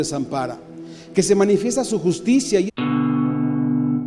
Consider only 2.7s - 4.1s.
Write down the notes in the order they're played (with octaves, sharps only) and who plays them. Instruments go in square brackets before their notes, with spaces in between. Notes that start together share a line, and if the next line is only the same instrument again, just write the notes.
[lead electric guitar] B2 D3